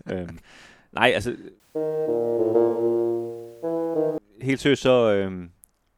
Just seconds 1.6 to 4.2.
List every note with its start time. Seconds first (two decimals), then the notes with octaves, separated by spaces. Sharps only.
1.75 D#3
2.07 A#2
2.38 A2
2.54 A#2
2.70 A#2
3.63 E3
3.95 D#3